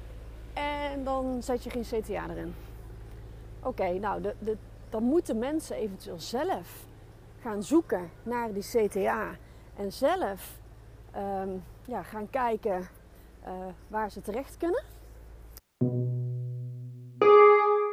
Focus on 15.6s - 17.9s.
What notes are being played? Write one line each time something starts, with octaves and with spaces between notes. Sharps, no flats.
B2
G#4 D6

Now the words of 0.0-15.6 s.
En dan zet je geen CTA erin. Oké, nou, de, de, dan moeten mensen eventueel zelf gaan zoeken naar die CTA en zelf ehm, ja, gaan kijken uh, waar ze terecht kunnen.